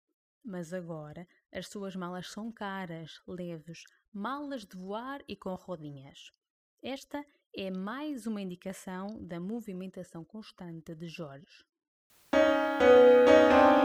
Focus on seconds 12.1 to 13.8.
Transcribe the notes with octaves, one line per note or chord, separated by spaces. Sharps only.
C#4 D#4
B3 C#4
C#4 D#4
C4 D4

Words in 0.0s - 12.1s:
Mas agora as suas malas são caras, leves, malas de voar e com rodinhas. Esta é mais uma indicação da movimentação constante de Jorge.